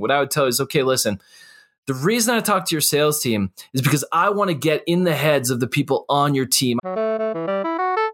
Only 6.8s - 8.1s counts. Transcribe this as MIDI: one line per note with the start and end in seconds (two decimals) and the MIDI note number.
6.85 6.92 54
6.96 7.17 57
7.19 7.30 57
7.35 7.43 52
7.47 7.60 55
7.64 7.76 64
7.79 7.94 66
7.96 8.07 69